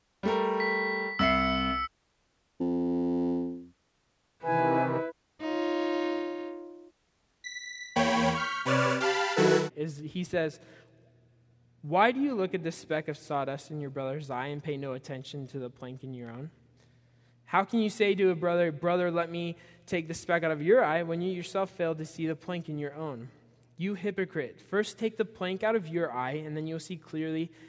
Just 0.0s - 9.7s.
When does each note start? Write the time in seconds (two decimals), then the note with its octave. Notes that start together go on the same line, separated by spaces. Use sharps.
0.23 G3 A3 A#4
0.60 B6
1.19 C2 E5 E6 C7 C#7
2.60 F2
4.44 C3 D#3 E3 E4 B4 G#5
5.41 D#4 F4 C#5
7.44 B6
7.96 E2 A#3 C#5 G5 B5
8.35 C#6 F6 G6 B6
8.65 C3 B4 C#5 D5 F6 E7
9.00 G4 F5 A5 B5
9.36 D#3 F#3 E4 F#4 A4 B4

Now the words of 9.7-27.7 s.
Is he says, why do you look at the speck of sawdust in your brother's eye and pay no attention to the plank in your own? How can you say to a brother, Brother, let me take the speck out of your eye when you yourself fail to see the plank in your own? You hypocrite, first take the plank out of your eye, and then you'll see clearly